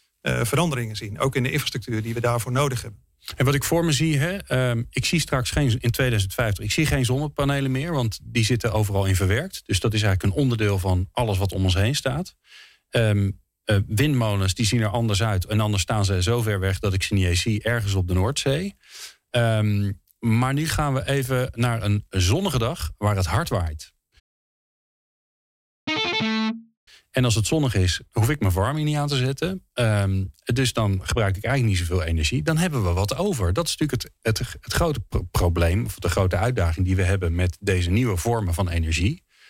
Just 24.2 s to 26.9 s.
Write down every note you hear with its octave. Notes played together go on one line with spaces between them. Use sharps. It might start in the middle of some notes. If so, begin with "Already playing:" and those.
D#4
A4
F4
A4
A3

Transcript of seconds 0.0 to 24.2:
veranderingen zien. Ook in de infrastructuur die we daarvoor nodig hebben. En wat ik voor me zie, hè, uh, ik zie straks geen, in 2050, ik zie geen zonnepanelen meer, want die zitten overal in verwerkt. Dus dat is eigenlijk een onderdeel van alles wat om ons heen staat. Um, uh, windmolens, die zien er anders uit. En anders staan ze zo ver weg dat ik ze niet eens zie, ergens op de Noordzee. Um, maar nu gaan we even naar een zonnige dag waar het hard waait.